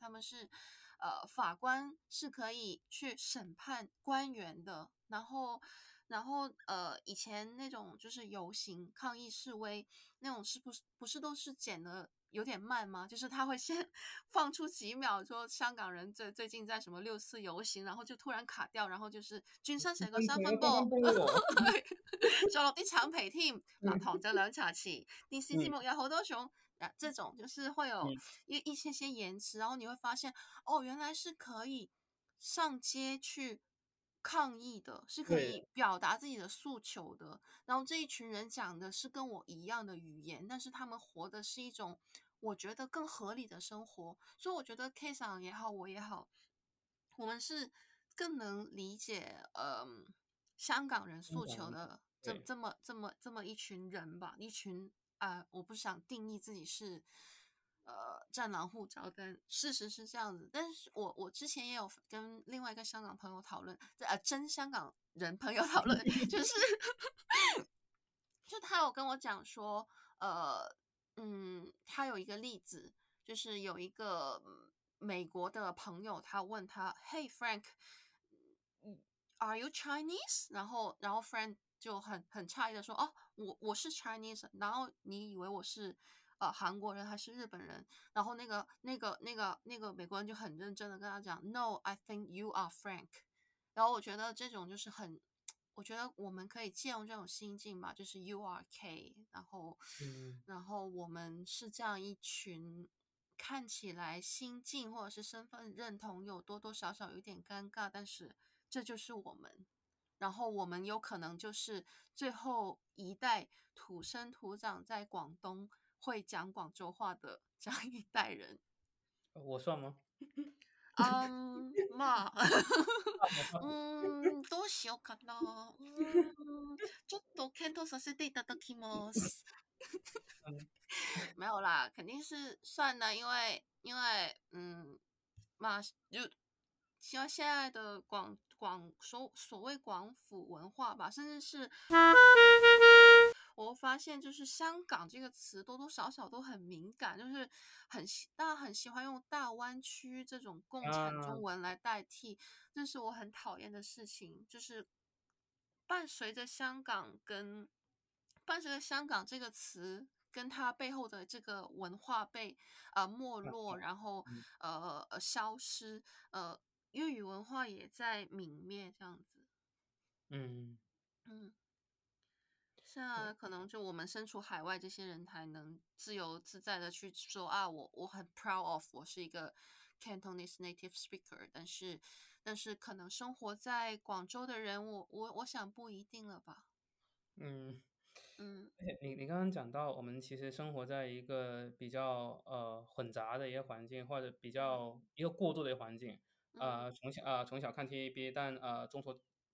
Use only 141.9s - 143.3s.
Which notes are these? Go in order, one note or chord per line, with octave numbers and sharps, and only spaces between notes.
E4
B4
A#4
A#4
A#4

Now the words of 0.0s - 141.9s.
他们是呃法官是可以去审判官员的。然后，然后呃以前那种就是游行抗议示威那种，是不是不是都是剪了？有点慢吗？就是他会先放出几秒，说香港人最最近在什么六四游行，然后就突然卡掉，然后就是转身成个三分波，做落啲橙皮添，嗱糖就两茶匙，电视节目有好多种，啊，这种就是会有一一些些延迟，然后你会发现，哦，原来是可以上街去。抗议的是可以表达自己的诉求的，然后这一群人讲的是跟我一样的语言，但是他们活的是一种 我觉得更合理的生活，所以我觉得 K 桑也好，我也好，我们是更能理解呃香港人诉求的这这么这么这么一群人吧，一群啊、呃，我不想定义自己是。呃，战狼护照，但事实是这样子。但是我我之前也有跟另外一个香港朋友讨论，这呃，真香港人朋友讨论，就是，就他有跟我讲说，呃，嗯，他有一个例子，就是有一个 美国的朋友，他问他，Hey Frank，Are you Chinese？然后，然后 Frank 就很很诧异的说，哦，我我是 Chinese，然后你以为我是？呃，韩国人还是日本人？然后那个、那个、那个、那个美国人就很认真的跟他讲：“No，I think you are Frank。” 然后我觉得这种就是很，我觉得我们可以借用这种心境吧，就是 “You are K”。然后，嗯，然后我们是这样一群看起来心境或者是身份认同有多多少少有点尴尬，但是这就是我们。然后我们有可能就是最后一代土生土长在广东。会讲广州话的这样一代人。我算吗？嗯，嘛，嗯，どうしようかな。嗯，ちょっと検讨させていただきます。没有啦，肯定是算的，因为因为嗯，嘛就。希望现在的广 广所所谓广府文化吧，甚至是